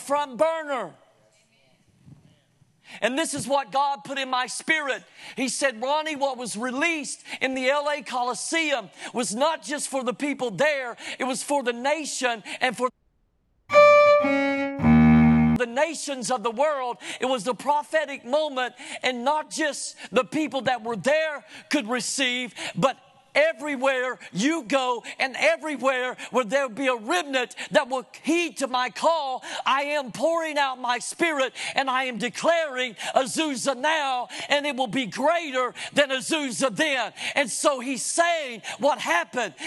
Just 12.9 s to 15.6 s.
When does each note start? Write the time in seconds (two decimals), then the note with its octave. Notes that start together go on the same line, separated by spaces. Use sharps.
13.71 D5
14.21 C#4
14.80 D#2